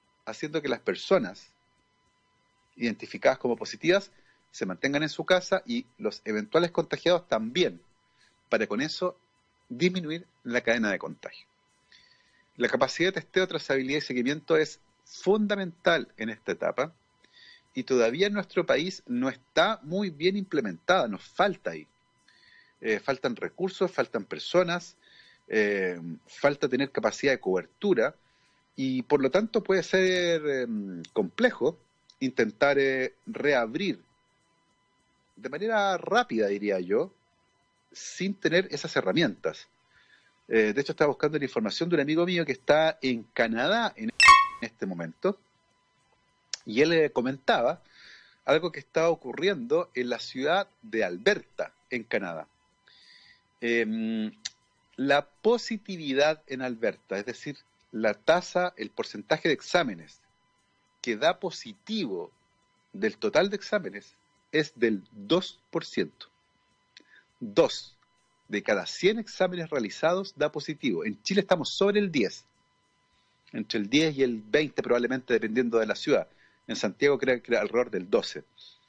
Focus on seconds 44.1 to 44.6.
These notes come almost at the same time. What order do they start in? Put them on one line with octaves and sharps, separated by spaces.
E7 A#6 C6 C#6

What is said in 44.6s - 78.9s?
este momento y él comentaba algo que estaba ocurriendo en la ciudad de Alberta, en Canadá. Em, la positividad en Alberta, es decir, la tasa, el porcentaje de exámenes que da positivo del total de exámenes es del 2%. Dos de cada 100 exámenes realizados da positivo. En Chile estamos sobre el 10, entre el 10 y el 20 probablemente dependiendo de la ciudad. En Santiago creo que era alrededor del 12.